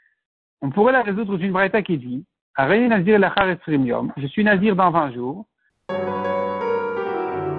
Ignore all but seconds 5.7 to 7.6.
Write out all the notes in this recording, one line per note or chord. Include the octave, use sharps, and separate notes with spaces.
G2 F#3 C#5
B4
C#5
A#4
G4
F#4
E4
F#2 D3 F#3 F#4